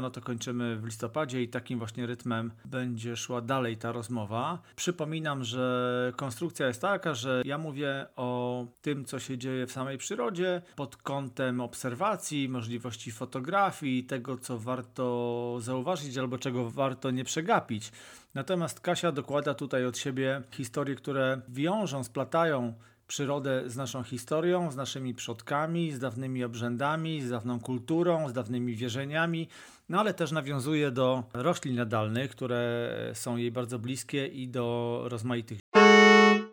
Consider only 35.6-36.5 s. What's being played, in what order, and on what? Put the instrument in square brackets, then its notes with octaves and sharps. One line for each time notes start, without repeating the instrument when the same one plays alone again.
[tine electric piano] G#3 [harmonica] F#4 [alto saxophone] A4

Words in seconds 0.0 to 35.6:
no to kończymy w listopadzie i takim właśnie rytmem będzie szła dalej ta rozmowa. Przypominam, że konstrukcja jest taka, że ja mówię o tym, co się dzieje w samej przyrodzie pod kątem obserwacji, możliwości fotografii, tego, co warto zauważyć albo czego warto nie przegapić. Natomiast Kasia dokłada tutaj od siebie historie, które wiążą, splatają przyrodę z naszą historią, z naszymi przodkami, z dawnymi obrzędami, z dawną kulturą, z dawnymi wierzeniami, no ale też nawiązuje do roślin jadalnych, które są jej bardzo bliskie i do rozmaitych